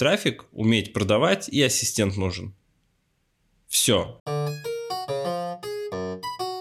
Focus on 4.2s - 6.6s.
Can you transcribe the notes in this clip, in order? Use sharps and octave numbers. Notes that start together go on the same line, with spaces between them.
D3
G#5
A#4
F#4
C#3
F3
G#4
F#2
B5
F#4